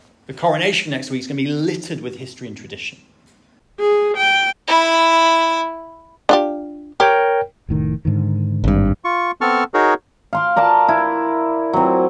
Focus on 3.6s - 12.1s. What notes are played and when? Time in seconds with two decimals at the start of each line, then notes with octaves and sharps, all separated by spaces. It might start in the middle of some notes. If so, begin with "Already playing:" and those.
3.80 G#4
4.18 G5
4.68 E4 B5
6.29 D4 F4 G4
7.00 G4 A#4 C#5 G5
7.69 F1 A2 D#3
8.05 G#2 D3 D#3
8.64 G#1 G2
9.05 F4 C#6
9.41 B3 C4 A4 A5 C#6 F6
9.74 D#4 F#4 G#4 A#4 C#5
10.33 F5 C6 D6
10.56 A#4 D5 F5 A5
10.88 E4
11.73 F#3 C4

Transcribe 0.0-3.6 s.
The coronation next week is going to be littered with history and tradition.